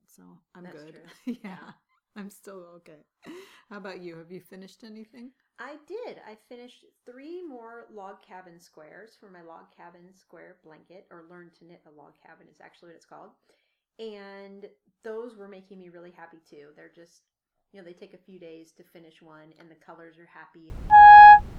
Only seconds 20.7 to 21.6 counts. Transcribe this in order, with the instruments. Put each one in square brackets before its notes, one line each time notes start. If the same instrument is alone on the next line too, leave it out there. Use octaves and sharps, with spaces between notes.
[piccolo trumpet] G#5